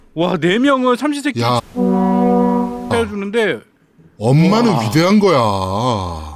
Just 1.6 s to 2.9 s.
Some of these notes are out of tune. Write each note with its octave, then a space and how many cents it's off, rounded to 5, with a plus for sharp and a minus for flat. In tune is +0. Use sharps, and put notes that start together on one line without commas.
F#3 +40 B3 -25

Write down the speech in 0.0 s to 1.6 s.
와 네 명을 삼시 세끼를 야.